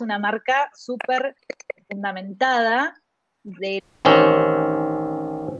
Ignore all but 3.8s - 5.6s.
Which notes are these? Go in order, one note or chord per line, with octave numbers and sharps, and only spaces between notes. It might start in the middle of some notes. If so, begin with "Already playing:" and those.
A1 D#3 C4 C#4 G4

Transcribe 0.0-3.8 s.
una marca súper fundamentada de